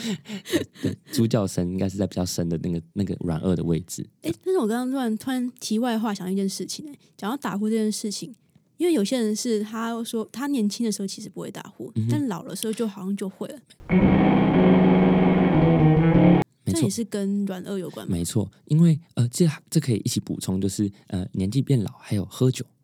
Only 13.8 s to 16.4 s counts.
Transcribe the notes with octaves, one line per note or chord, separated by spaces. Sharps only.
F#3
E2 C3 G3
F#3
D#3
E3
D#3
E3
C#3 F3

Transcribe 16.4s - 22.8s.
这也，是跟软腭有关？没错，因为呃，这这可以一起补充，就是呃，年纪变老还有喝酒